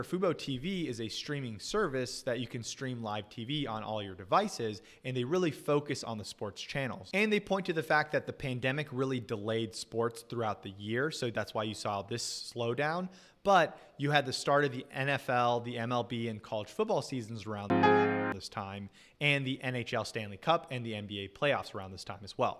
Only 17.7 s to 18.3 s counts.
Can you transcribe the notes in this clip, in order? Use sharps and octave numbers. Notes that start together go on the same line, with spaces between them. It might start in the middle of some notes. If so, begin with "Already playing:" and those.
Already playing: G#2 F3 C4 F4
G#4